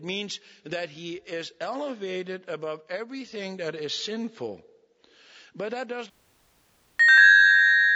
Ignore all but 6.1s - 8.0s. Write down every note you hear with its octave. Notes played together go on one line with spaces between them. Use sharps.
A#6
G6
G#6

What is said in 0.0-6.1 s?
means that he is elevated above everything that is sinful. But that does